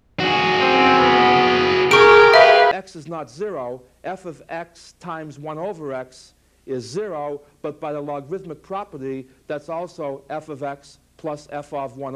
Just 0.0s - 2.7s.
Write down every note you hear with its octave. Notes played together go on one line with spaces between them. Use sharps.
F#4 G#4
C4
B3
G4 G#4 A#4 C#6 D7
B4 E5 F5